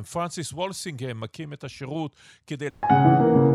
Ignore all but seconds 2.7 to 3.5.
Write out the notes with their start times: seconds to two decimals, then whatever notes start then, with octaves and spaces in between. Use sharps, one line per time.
2.83 G#5
2.90 C#3 F#5
3.05 E3
3.20 A#3
3.34 C#3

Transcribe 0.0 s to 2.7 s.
פרנסיס וולסינגהם מקים את השירות כדי